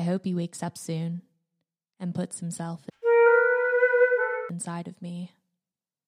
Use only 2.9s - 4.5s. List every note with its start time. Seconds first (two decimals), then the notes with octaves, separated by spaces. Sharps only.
3.03 A#4
3.26 B4
4.17 A4